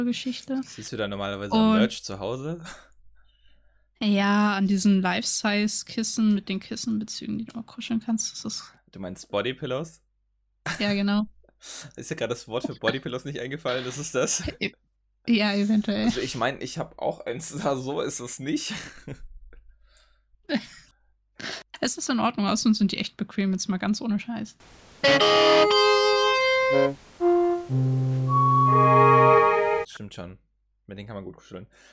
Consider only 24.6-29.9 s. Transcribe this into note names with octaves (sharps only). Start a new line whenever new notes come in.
D3 C#4 C#5
E3 G#4 D#5
C5
C#3
F4
C3
C#6
G#4 A#4 D#5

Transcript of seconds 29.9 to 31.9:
Stimmt schon. Mit denen kann man gut kuscheln.